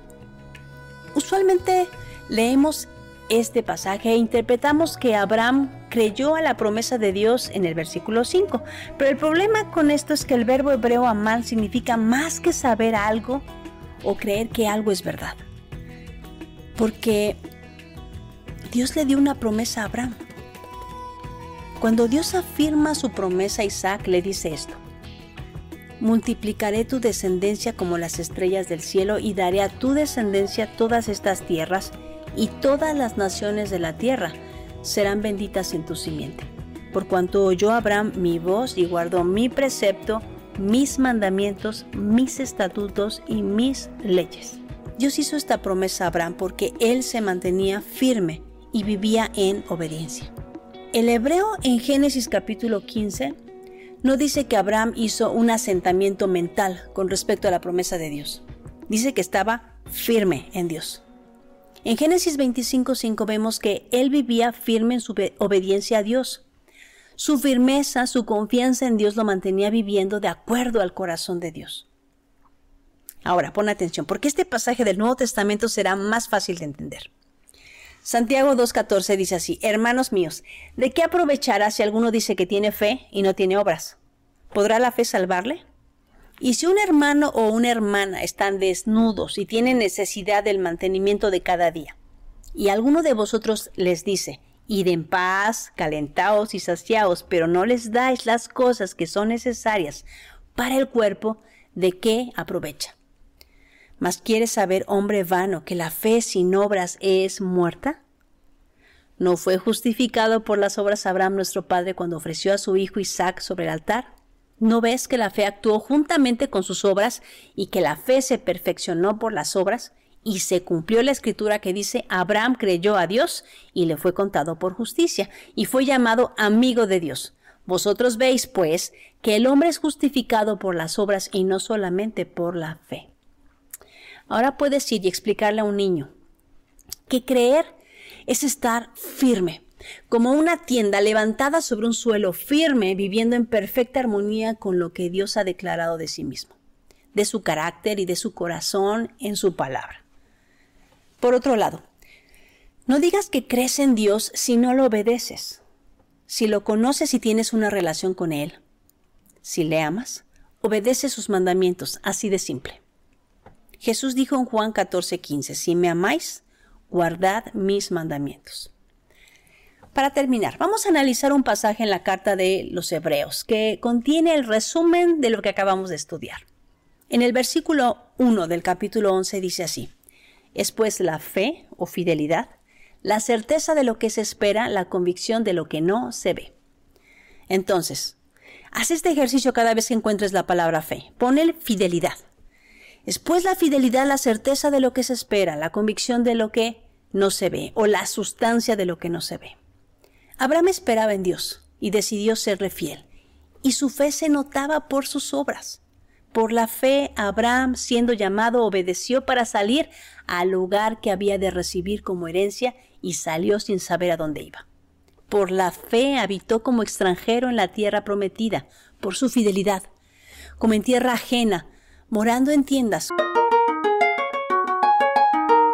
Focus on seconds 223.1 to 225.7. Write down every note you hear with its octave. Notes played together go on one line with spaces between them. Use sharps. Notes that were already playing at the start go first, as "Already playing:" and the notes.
Already playing: F4
D#5
A#4
A#4
D#4
G#4
F5
C#5
C#5
F#4
F#4
G#5
C#5
G#5
D#4
A#4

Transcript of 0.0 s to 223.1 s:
Usualmente leemos este pasaje interpretamos que Abraham creyó a la promesa de Dios en el versículo 5. Pero el problema con esto es que el verbo hebreo amar significa más que saber algo o creer que algo es verdad. Porque Dios le dio una promesa a Abraham. Cuando Dios afirma su promesa a Isaac, le dice esto. Multiplicaré tu descendencia como las estrellas del cielo y daré a tu descendencia todas estas tierras y todas las naciones de la tierra serán benditas en tu simiente. Por cuanto oyó Abraham mi voz y guardó mi precepto, mis mandamientos, mis estatutos y mis leyes. Dios hizo esta promesa a Abraham porque él se mantenía firme y vivía en obediencia. El hebreo en Génesis capítulo 15 no dice que Abraham hizo un asentamiento mental con respecto a la promesa de Dios. Dice que estaba firme en Dios. En Génesis 25:5 vemos que él vivía firme en su obediencia a Dios. Su firmeza, su confianza en Dios lo mantenía viviendo de acuerdo al corazón de Dios. Ahora, pon atención, porque este pasaje del Nuevo Testamento será más fácil de entender. Santiago 2.14 dice así, Hermanos míos, ¿de qué aprovechará si alguno dice que tiene fe y no tiene obras? ¿Podrá la fe salvarle? Y si un hermano o una hermana están desnudos y tienen necesidad del mantenimiento de cada día, y alguno de vosotros les dice, id en paz, calentaos y saciaos, pero no les dais las cosas que son necesarias para el cuerpo, ¿de qué aprovecha? ¿Mas quieres saber, hombre vano, que la fe sin obras es muerta? ¿No fue justificado por las obras Abraham nuestro padre cuando ofreció a su hijo Isaac sobre el altar? ¿No ves que la fe actuó juntamente con sus obras y que la fe se perfeccionó por las obras? Y se cumplió la escritura que dice, Abraham creyó a Dios y le fue contado por justicia, y fue llamado amigo de Dios. Vosotros veis, pues, que el hombre es justificado por las obras y no solamente por la fe. Ahora puedes ir y explicarle a un niño que creer es estar firme, como una tienda levantada sobre un suelo firme, viviendo en perfecta armonía con lo que Dios ha declarado de sí mismo, de su carácter y de su corazón en su palabra. Por otro lado, no digas que crees en Dios si no lo obedeces. Si lo conoces y tienes una relación con Él, Si le amas, obedece sus mandamientos, así de simple. Jesús dijo en Juan 14:15, si me amáis, guardad mis mandamientos. Para terminar, vamos a analizar un pasaje en la carta de los Hebreos que contiene el resumen de lo que acabamos de estudiar. En el versículo 1 del capítulo 11 dice así, es pues la fe o fidelidad, la certeza de lo que se espera, la convicción de lo que no se ve. Entonces, haz este ejercicio cada vez que encuentres la palabra fe. Ponle fidelidad. Después la fidelidad, la certeza de lo que se espera, la convicción de lo que no se ve o la sustancia de lo que no se ve. Abraham esperaba en Dios y decidió serle fiel, y su fe se notaba por sus obras. Por la fe, Abraham, siendo llamado, obedeció para salir al lugar que había de recibir como herencia y salió sin saber a dónde iba. Por la fe habitó como extranjero en la tierra prometida, por su fidelidad, como en tierra ajena, morando en tiendas